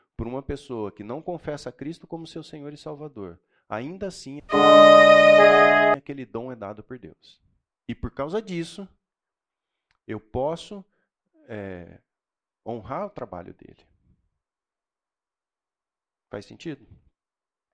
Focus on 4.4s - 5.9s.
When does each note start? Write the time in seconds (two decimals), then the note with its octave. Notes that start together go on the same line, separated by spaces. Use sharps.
4.53 D3 G#3 D#5
5.39 G#4 E5 F#5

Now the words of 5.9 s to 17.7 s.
aquele dom é dado por Deus. E por causa disso, eu posso é, honrar o trabalho dele. Faz sentido?